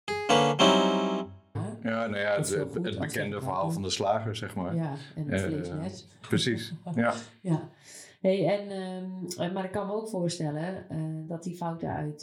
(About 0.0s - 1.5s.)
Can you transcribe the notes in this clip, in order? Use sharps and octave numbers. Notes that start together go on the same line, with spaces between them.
G#4
D3 A#3 C#4 B4
F#3 G3 C4 C#4 D#4 E4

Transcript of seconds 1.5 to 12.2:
maar. Ja, nou ja, het, bekende verhaal van de slager, zeg maar. Ja, en het vleesnet. Precies, ja. Ja, hey, en, ehm, eh, maar ik kan me ook voorstellen eh, dat die fouten uit,